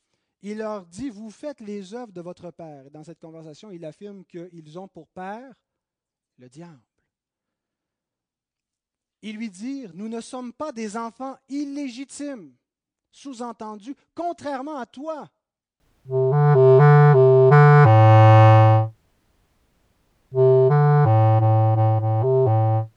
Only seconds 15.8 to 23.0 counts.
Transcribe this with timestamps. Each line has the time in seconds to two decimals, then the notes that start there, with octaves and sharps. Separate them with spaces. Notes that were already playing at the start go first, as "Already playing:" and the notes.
16.08 C3
16.32 D3
16.55 C3
16.79 D3
17.14 C3
17.51 D3
17.85 A2
20.34 C3
20.70 D3
21.05 A2
21.40 A2
21.76 A2
22.00 A2
22.23 C3
22.47 A2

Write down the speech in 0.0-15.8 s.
il leur dit, vous faites les œuvres de votre Père. Dans cette conversation, il affirme qu'ils ont pour Père le diable. Ils lui dirent, nous ne sommes pas des enfants illégitimes, sous-entendu, contrairement à toi,